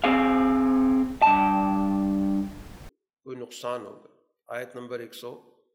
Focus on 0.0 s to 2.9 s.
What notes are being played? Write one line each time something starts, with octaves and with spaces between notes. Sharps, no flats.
C4 G#4 F5
G2 A5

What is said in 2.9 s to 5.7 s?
کوئی نقصان ہوگا۔ آیت نمبر ایک سو